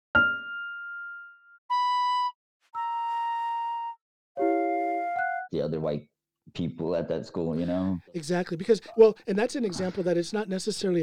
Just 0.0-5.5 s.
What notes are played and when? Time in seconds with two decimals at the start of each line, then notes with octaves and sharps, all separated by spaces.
0.15 F6
1.69 B5
2.75 A#5 E6
4.37 E4 G4 C#5 F5
5.16 F#5 F#6